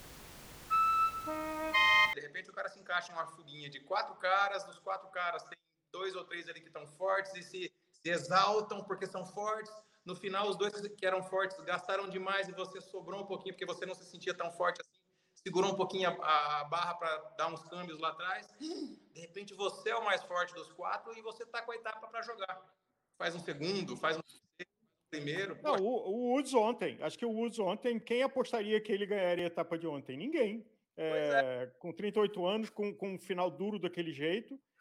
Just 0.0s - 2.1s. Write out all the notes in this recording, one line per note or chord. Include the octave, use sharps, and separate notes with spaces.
E6
D#4
D#5 A5 C6